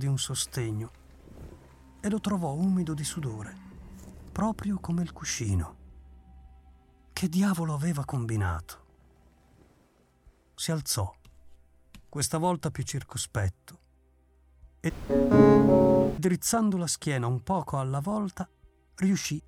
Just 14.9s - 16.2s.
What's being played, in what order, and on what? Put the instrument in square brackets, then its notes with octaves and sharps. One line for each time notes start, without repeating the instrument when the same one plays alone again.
[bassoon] C#3 [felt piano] B3
[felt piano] G#2 C#3 A3 [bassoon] G#3
[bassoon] F#3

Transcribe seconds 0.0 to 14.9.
di un sostegno e lo trovò umido di sudore, proprio come il cuscino. Che diavolo aveva combinato? Si alzò, questa volta più circospetto, e